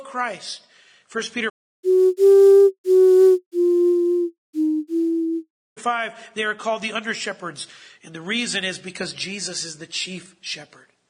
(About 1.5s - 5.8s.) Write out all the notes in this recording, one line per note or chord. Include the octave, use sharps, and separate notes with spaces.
F#4
G4
F#4
F4
D#4
E4